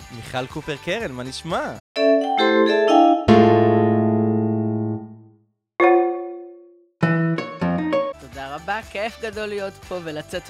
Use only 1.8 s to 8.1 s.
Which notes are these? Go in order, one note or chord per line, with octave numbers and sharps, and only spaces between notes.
C#4 A4 D5 E5
F#5 G5
A3 E4 G4 A4 C5 C6
G#4 A4 D5 E5 A5
D4 E4 D#5 F5 G5 G#5
A2 G#3 A3 F4
F4 C5 C#5 F#5
E3
C#5
F2
D#4
C#5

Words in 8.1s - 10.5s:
תודה רבה, כיף גדול להיות פה ולצאת